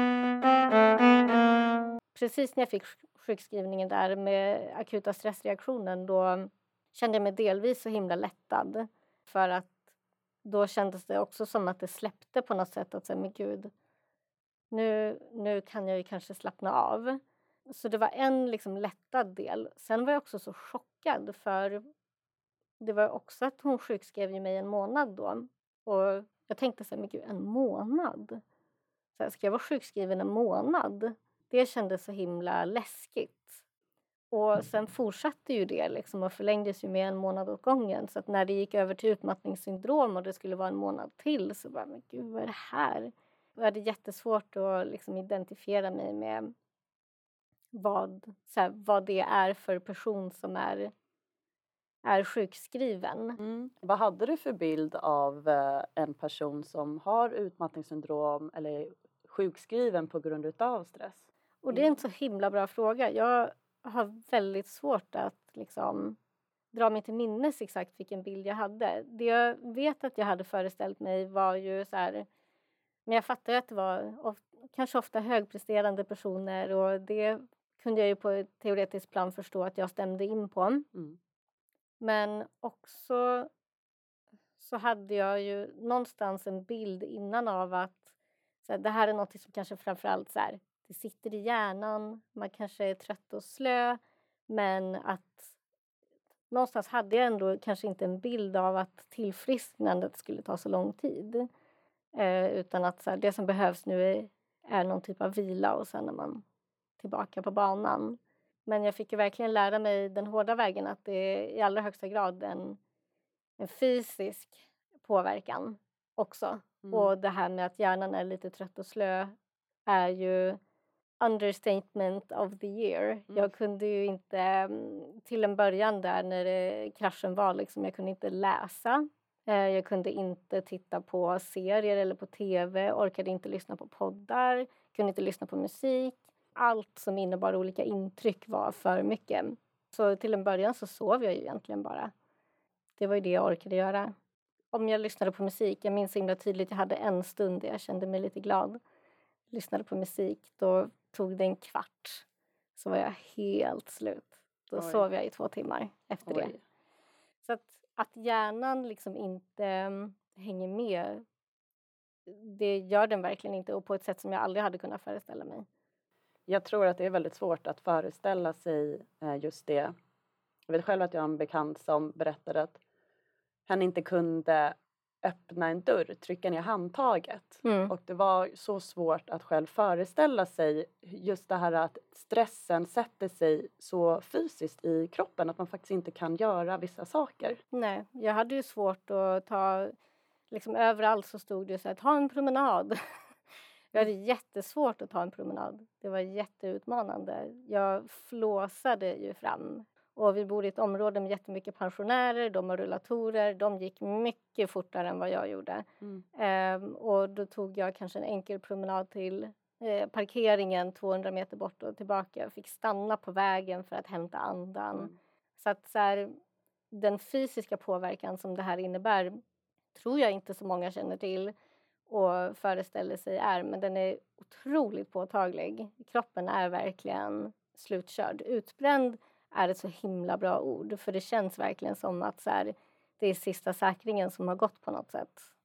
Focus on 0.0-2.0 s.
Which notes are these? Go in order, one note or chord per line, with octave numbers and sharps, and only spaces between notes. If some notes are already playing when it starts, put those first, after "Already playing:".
Already playing: B3
C4
A3
B3
A#3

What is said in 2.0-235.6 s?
precis när jag fick sjukskrivningen där med akuta stressreaktionen, då kände jag mig delvis så himla lättad. För att då kändes det också som att det släppte på något sätt att säga, men gud, nu, nu kan jag ju kanske slappna av. Så det var en liksom lättad del. Sen var jag också så chockad för det var också att hon sjukskrev mig en månad då. Och jag tänkte så här, men gud, en månad? Så här, ska jag vara sjukskriven en månad? Det kändes så himla läskigt. Och mm. sen fortsatte ju det liksom och förlängdes ju med en månad åt gången. Så att när det gick över till utmattningssyndrom och det skulle vara en månad till så bara, men gud vad är det här? Jag hade jättesvårt att liksom identifiera mig med vad, så här, vad det är för person som är är sjukskriven. Mm. Vad hade du för bild av eh, en person som har utmattningssyndrom eller sjukskriven på grund utav stress? Och det är en så himla bra fråga. Jag har väldigt svårt att liksom dra mig till minnes exakt vilken bild jag hade. Det jag vet att jag hade föreställt mig var ju så här men jag fattar ju att det var of, kanske ofta högpresterande personer och det kunde jag ju på ett teoretiskt plan förstå att jag stämde in på. Mm. Men också så hade jag ju någonstans en bild innan av att så här, det här är något som kanske framförallt så här, det sitter i hjärnan, man kanske är trött och slö men att någonstans hade jag ändå kanske inte en bild av att tillfrisknandet skulle ta så lång tid. Eh, utan att så här, det som behövs nu är, är någon typ av vila och sen är man tillbaka på banan. Men jag fick ju verkligen lära mig den hårda vägen att det är i allra högsta grad en, en fysisk påverkan också. Mm. Och det här med att hjärnan är lite trött och slö är ju understatement of the year. Mm. Jag kunde ju inte, mm, till en början där när det, kraschen var, liksom, jag kunde inte läsa Eh, jag kunde inte titta på serier eller på tv, orkade inte lyssna på poddar, kunde inte lyssna på musik. Allt som innebar olika intryck var för mycket. Så till en början så sov jag ju egentligen bara. Det var ju det jag orkade göra. Om jag lyssnade på musik, jag minns himla tydligt, jag hade en stund där jag kände mig lite glad. Lyssnade på musik, då tog det en kvart. Så var jag helt slut. Då Oj. sov jag i två timmar efter Oj. det. Så att, att hjärnan liksom inte um, hänger med, det gör den verkligen inte och på ett sätt som jag aldrig hade kunnat föreställa mig. Jag tror att det är väldigt svårt att föreställa sig eh, just det. Jag vet själv att jag har en bekant som berättade att han inte kunde öppna en dörr, trycka ner handtaget. Mm. Och det var så svårt att själv föreställa sig just det här att stressen sätter sig så fysiskt i kroppen att man faktiskt inte kan göra vissa saker. Nej, jag hade ju svårt att ta, liksom överallt så stod det så här, ta en promenad. Jag hade jättesvårt att ta en promenad. Det var jätteutmanande. Jag flåsade ju fram och vi bor i ett område med jättemycket pensionärer, de har rullatorer, de gick mycket fortare än vad jag gjorde. Mm. Ehm, och då tog jag kanske en enkel promenad till eh, parkeringen 200 meter bort och tillbaka. Jag fick stanna på vägen för att hämta andan. Mm. Så att så här, den fysiska påverkan som det här innebär tror jag inte så många känner till och föreställer sig är, men den är otroligt påtaglig. Kroppen är verkligen slutkörd. Utbränd är ett så himla bra ord för det känns verkligen som att så här, det är sista säkringen som har gått på något sätt.